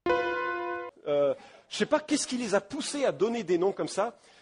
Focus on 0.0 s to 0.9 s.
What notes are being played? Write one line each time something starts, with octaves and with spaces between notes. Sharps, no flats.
F4 B4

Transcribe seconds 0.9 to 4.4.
Je ne sais pas qu'est-ce qui les a poussés à donner des noms comme ça?